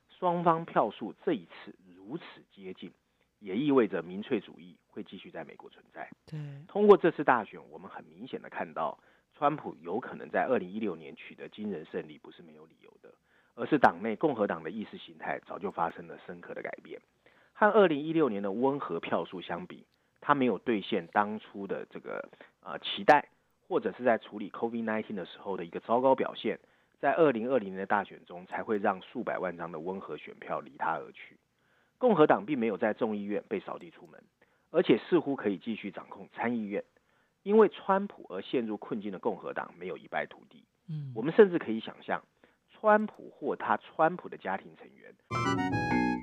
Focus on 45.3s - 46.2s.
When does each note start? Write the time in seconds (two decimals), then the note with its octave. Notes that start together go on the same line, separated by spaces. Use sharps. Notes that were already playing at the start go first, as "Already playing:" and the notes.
45.31 E1 A#2 C6 D6 E6
45.45 F#2 G4 B5 F#6
45.57 C3 F#5 A#5
45.72 B1 E2 G#5
45.91 B1 A5 C7 C#7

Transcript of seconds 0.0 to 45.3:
双方票数这一次如此接近，也意味着民粹主义会继续在美国存在。对，通过这次大选，我们很明显的看到，川普有可能在二零一六年取得惊人胜利，不是没有理由的，而是党内共和党的意识形态早就发生了深刻的改变。和二零一六年的温和票数相比，他没有兑现当初的这个呃期待，或者是在处理 COVID-19 的时候的一个糟糕表现，在二零二零年的大选中才会让数百万张的温和选票离他而去。共和党并没有在众议院被扫地出门，而且似乎可以继续掌控参议院。因为川普而陷入困境的共和党没有一败涂地。嗯，我们甚至可以想象，川普或他川普的家庭成员